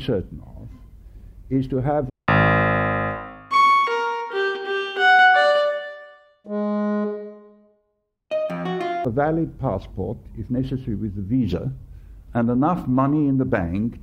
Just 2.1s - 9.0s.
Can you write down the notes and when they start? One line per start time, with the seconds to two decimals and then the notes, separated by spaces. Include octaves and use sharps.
2.28 G#1
3.52 C#6
3.89 A#4
4.32 G4
4.66 G4
4.98 F#5
5.35 D5
6.47 G#3
8.31 D#5
8.50 F2
8.65 F#4
8.81 F4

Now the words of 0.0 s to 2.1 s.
certain of is to have